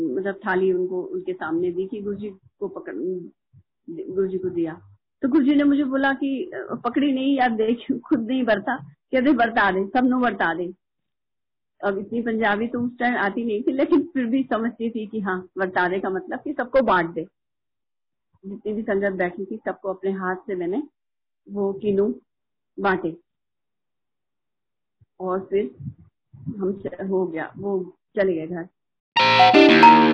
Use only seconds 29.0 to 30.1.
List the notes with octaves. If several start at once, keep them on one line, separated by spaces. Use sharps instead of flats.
C5 A#5
F#5
D4 E4 G4 D#5
D#2
A#5